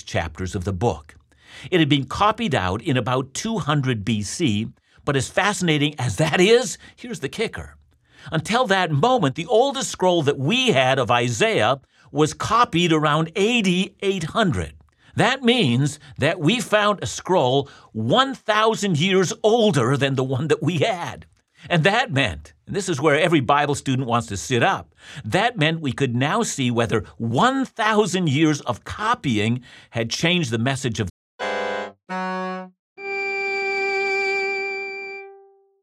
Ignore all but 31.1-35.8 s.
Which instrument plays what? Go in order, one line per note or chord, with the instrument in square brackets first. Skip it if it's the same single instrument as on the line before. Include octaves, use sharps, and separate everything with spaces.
[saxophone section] G2 G#3 B4 C5 E5 F#5
F#3
[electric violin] G4 D7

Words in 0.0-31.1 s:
chapters of the book. It had been copied out in about 200 BC, but as fascinating as that is, here's the kicker. Until that moment, the oldest scroll that we had of Isaiah was copied around AD 800. That means that we found a scroll 1,000 years older than the one that we had. And that meant, and this is where every Bible student wants to sit up, that meant we could now see whether 1,000 years of copying had changed the message of